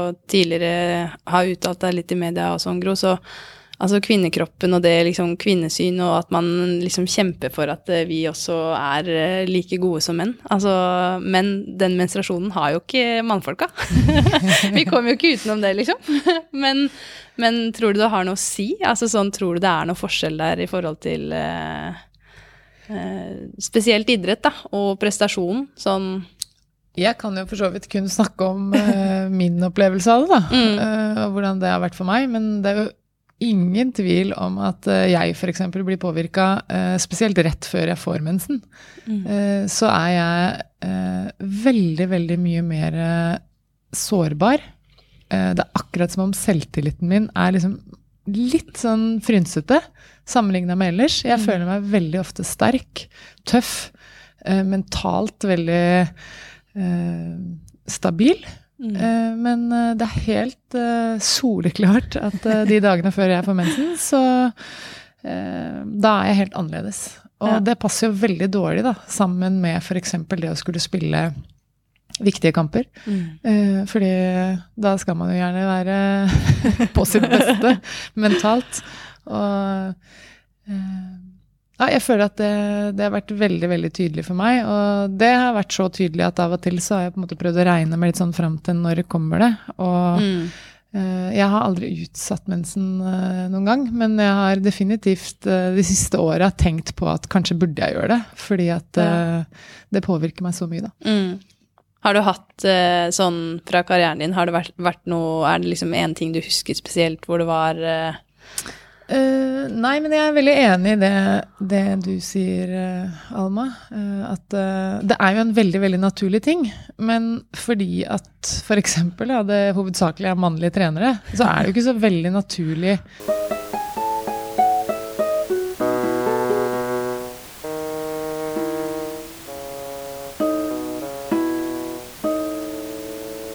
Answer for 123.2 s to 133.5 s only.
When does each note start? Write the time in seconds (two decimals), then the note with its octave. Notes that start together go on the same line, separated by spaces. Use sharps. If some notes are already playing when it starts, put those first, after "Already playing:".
Already playing: G#2
123.28 D#5
123.51 E5
123.73 G#5
123.97 A2 A5
124.27 G#5
124.58 F#5
124.89 E5
125.19 D#5
125.50 F#4
125.80 B2 D#4
126.03 E4
126.26 A4
126.49 G#4
126.73 F#4
127.64 D#3
128.56 E4
129.47 C#3
130.40 A2 D#4
130.70 B2
131.01 C#3
131.31 B2 E4
132.23 A2 D#4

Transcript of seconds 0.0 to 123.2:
tidligere har uttalt deg litt i media og sånn, Gro, så altså kvinnekroppen og det liksom kvinnesyn, og at man liksom kjemper for at eh, vi også er like gode som menn. Altså, men den menstruasjonen har jo ikke mannfolka. vi kommer jo ikke utenom det, liksom. men, men tror du det har noe å si? Altså sånn, tror du det er noe forskjell der i forhold til eh, spesielt idrett, da, og prestasjonen, sånn Jeg kan jo for så vidt kun snakke om uh, min opplevelse av det, da. Mm. Uh, og hvordan det har vært for meg. Men det er jo ingen tvil om at uh, jeg f.eks. blir påvirka, spesielt rett før jeg får mensen. Eh, så er jeg eh, veldig, veldig mye mer eh, sårbar. Eh, det er akkurat som om selvtilliten min er liksom litt sånn frynsete sammenligna med ellers. Jeg føler meg veldig ofte sterk, tøff, eh, mentalt veldig eh, stabil. Eh, men eh, det er helt eh, soleklart at eh, de dagene før jeg får mensen, så eh, da er jeg helt annerledes. Og Ja. det passer jo veldig dårlig da, sammen med f.eks. det å skulle spille viktige kamper. Eh, fordi da skal man jo gjerne være på sitt beste mentalt. Og eh, ja, jeg føler at det, det har vært veldig veldig tydelig for meg. Og det har vært så tydelig at av og til så har jeg på en måte prøvd å regne meg litt sånn fram til når kommer det. Og mm. eh, jeg har aldri utsatt mensen eh, noen gang, men jeg har definitivt eh, de siste åra tenkt på at kanskje burde jeg gjøre det. Fordi at det påvirker meg så mye, da. Mm. Har du hatt eh, sånn fra karrieren din, har det vært, vært noe Er det liksom én ting du husker spesielt hvor det var uh, nei, men jeg er veldig enig i det, det du sier, Alma. Uh, at uh, det er jo en veldig, veldig naturlig ting. Men fordi at f.eks. Ja, det hovedsakelig er mannlige trenere, så er det jo ikke så veldig naturlig